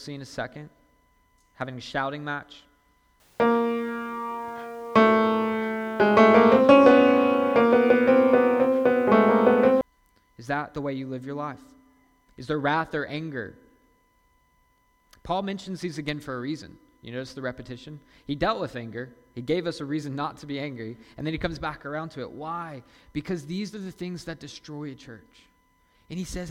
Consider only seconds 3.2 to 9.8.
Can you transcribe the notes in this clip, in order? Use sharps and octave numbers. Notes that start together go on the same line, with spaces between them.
A#3
A3
G#3
A3
A#3
C4
C#4
B3
A#3
B3
B3
C4
B3
C4
B3
G#3
A3
A#3
B3
C4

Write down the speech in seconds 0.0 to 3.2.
see in a second, having a shouting match.